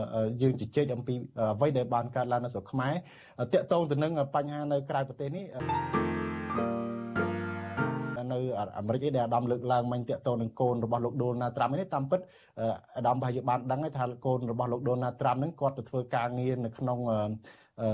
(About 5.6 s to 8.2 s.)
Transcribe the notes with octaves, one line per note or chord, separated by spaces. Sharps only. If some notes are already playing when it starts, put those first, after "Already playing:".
Already playing: F2 C3 D#3
A5
A#5
F2 D#3 A3 D6
D6
A#2 G3 A#3 D#6
G2 F3 A#3 F6
C3 D#3 A3 F6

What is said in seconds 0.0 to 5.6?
យើងជជែកអំពីអ្វីដែលបានកើតឡើងនៅស្រុកខ្មែរតាក់ទងទៅនឹងបញ្ហានៅក្រៅប្រទេសនេះ